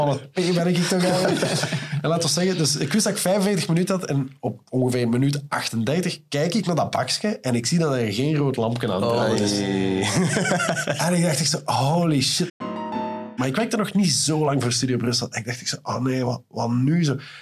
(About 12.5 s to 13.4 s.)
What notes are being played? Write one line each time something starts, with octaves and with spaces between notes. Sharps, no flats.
A2 F#3 B3 D#4 C6
A#5
A2 F#3 B3 D#4 A5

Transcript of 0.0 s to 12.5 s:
Wat een ben ik toch En laten we zeggen, dus ik wist dat ik 45 minuten had. En op ongeveer minuut 38 kijk ik naar dat bakje. En ik zie dat er geen rood lampje aan het is. En ik dacht ik zo, holy shit.